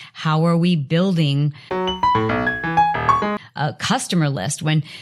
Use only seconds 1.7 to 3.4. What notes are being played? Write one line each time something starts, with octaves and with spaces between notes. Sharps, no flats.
F#3
F#7
B5
A2
B1
G#6
E3
G#5
D#1
C#6
G#3